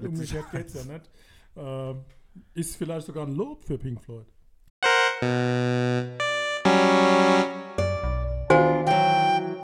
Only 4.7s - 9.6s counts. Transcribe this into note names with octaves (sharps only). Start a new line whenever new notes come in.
A#4 C5 F#5
B2
D5
F#3 G3 C#4
F#2 D5
B1
E2 D#3 D4 F4 F#4 C5 G#5
E3 F#3 G5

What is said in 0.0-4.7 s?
Mit Umgekehrt geht's ja nicht. Ähm, ist vielleicht sogar ein Lob für Pink Floyd.